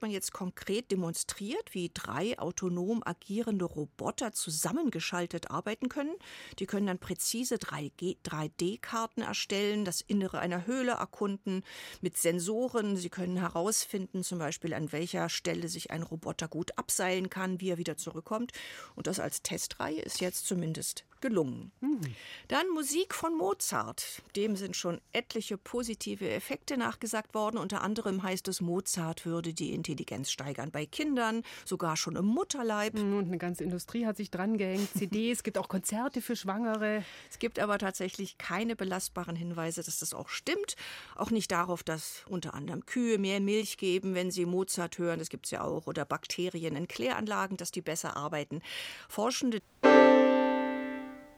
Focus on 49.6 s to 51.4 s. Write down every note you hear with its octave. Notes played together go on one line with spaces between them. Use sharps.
C4 D4 G4 A4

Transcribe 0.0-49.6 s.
man jetzt konkret demonstriert, wie drei autonom agierende Roboter zusammengeschaltet arbeiten können. Die können dann präzise 3D-Karten erstellen, das Innere einer Höhle erkunden, mit Sensoren Sensoren. Sie können herausfinden, zum Beispiel an welcher Stelle sich ein Roboter gut abseilen kann, wie er wieder zurückkommt. Und das als Testreihe ist jetzt zumindest gelungen. Mhm. Dann Musik von Mozart. Dem sind schon etliche positive Effekte nachgesagt worden. Unter anderem heißt es, Mozart würde die Intelligenz steigern bei Kindern, sogar schon im Mutterleib. Hm, und eine ganze Industrie hat sich dran gehängt. CDs, es gibt auch Konzerte für Schwangere. Es gibt aber tatsächlich keine belastbaren Hinweise, dass das auch stimmt. Auch nicht darauf, dass unter anderem Kühe mehr Milch geben, wenn sie Mozart hören. Das gibt es ja auch. Oder Bakterien in Kläranlagen, dass die besser arbeiten. Forschende